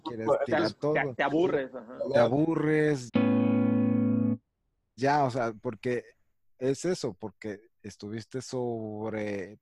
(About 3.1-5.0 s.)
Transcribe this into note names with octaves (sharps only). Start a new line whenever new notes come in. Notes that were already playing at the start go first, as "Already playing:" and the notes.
A2 B3 C#4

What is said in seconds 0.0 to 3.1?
quieres tirar todo. Te, aburres. Te aburres,